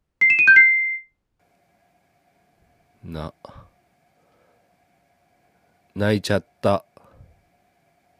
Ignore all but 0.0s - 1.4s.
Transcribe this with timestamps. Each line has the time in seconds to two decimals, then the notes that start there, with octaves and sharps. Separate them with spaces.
0.21 C7
0.30 E7
0.39 D#7
0.48 G6
0.56 C7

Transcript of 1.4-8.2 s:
な、泣いちゃった。